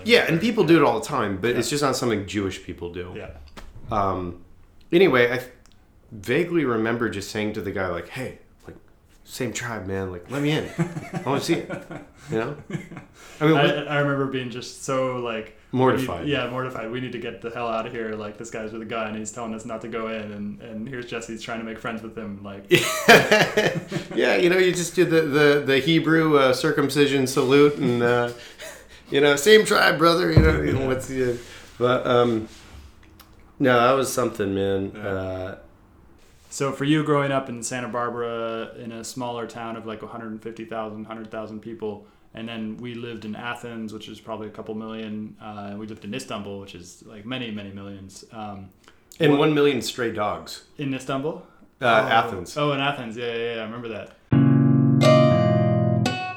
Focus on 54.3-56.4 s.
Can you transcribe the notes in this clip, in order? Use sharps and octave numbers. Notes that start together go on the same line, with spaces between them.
A#2 C#3 E3
F4 D5 D#5
G#2 B2 E3
F#4